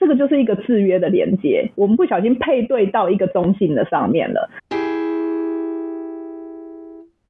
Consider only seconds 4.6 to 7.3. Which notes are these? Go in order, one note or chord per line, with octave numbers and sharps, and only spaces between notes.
E4 G4 G#4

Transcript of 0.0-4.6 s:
这个就是一个制约的连接，我们不小心配对到一个中性的上面了。